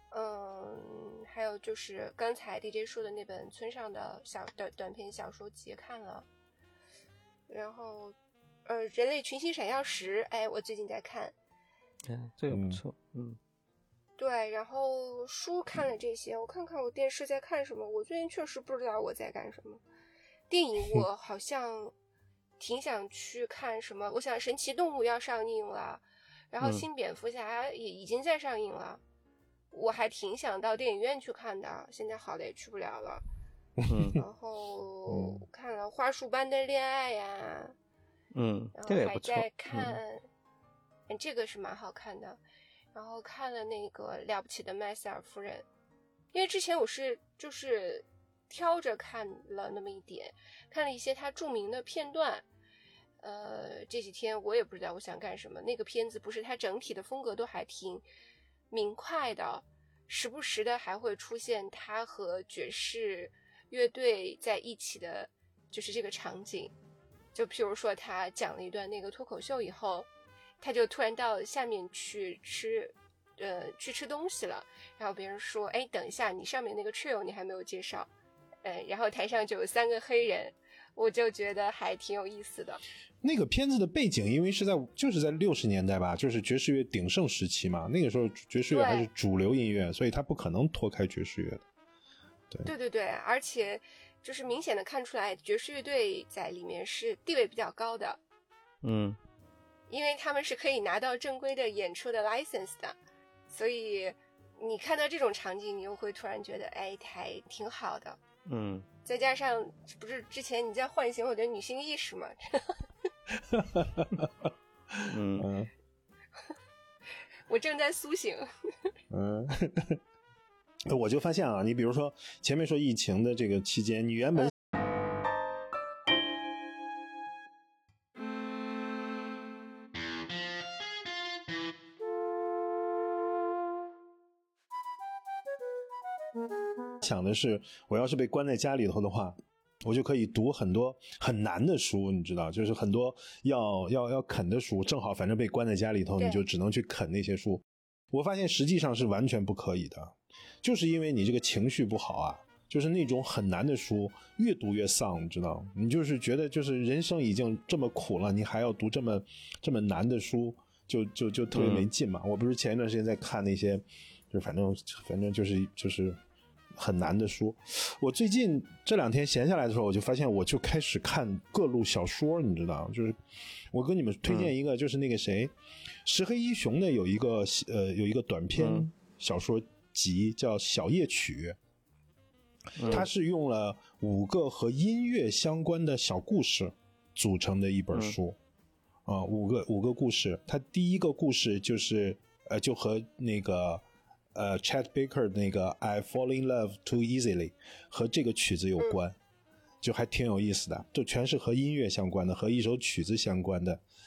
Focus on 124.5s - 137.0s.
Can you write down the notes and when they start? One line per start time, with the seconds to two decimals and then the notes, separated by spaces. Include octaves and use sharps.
124.73 G1 G#2 B3 F5 A#6
125.24 C5 D#5 A5 A#5 D6 A6
125.73 D5 E6
126.07 D4 E4 C5 G#5 A#6 D7 G7
128.17 A3 C4
129.95 E2
130.30 F3
130.61 F5
130.80 G#4
131.06 F4
131.48 E3
132.00 F4 A4
134.71 B5
134.84 B5
135.00 G5
135.26 G5
135.46 C#5
135.60 B4
135.90 B5
136.03 F#5
136.19 D#5
136.34 A#3
136.49 G#4
136.77 B3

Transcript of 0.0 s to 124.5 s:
嗯，还有就是刚才 DJ 说的那本村上的小短短篇小说集看了，然后呃，人类群星闪耀时，哎，我最近在看。嗯，这个不错。嗯，对，然后书看了这些，我看看我电视在看什么。我最近确实不知道我在干什么。电影 我好像挺想去看什么，我想《神奇动物》要上映了，然后《新蝙蝠侠》也已经在上映了，我还挺想到电影院去看的，现在好的也去不了了。然后看了《花束般的恋爱》呀，嗯，然这个也不错后还在。看，嗯这个是蛮好看的。然后看了那个《了不起的麦瑟尔夫人》，因为之前我是就是挑着看了那么一点，看了一些他著名的片段。呃，这几天我也不知道我想干什么。那个片子不是它整体的风格都还挺明快的，时不时的还会出现他和爵士乐队在一起的，就是这个场景。就譬如说，他讲了一段那个脱口秀以后，他就突然到下面去吃，呃，去吃东西了。然后别人说：“哎，等一下，你上面那个 trail 你还没有介绍。” 嗯，然后台上就有三个黑人，我就觉得还挺有意思的。那个片子的背景，因为是在就是在六十年代吧，就是爵士乐鼎盛时期嘛，那个时候爵士乐还是主流音乐，所以他不可能脱开爵士乐的。对对对，而且就是明显的看出来，爵士乐队在里面是地位比较高的，嗯 因为他们是可以拿到正规的演出的 license 的，所以你看到这种场景，你又会突然觉得，哎，还挺好的。嗯，再加上不是之前你在唤醒我的女性意识嘛嗯嗯我正在苏醒。嗯。我就发现啊，你比如说前面说疫情的这个期间，你原本嗯。